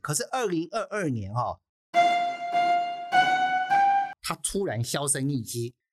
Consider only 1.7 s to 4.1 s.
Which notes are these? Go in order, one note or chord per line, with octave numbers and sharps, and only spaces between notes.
F5
F5
F#5
G5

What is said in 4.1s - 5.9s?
他突然销声匿迹，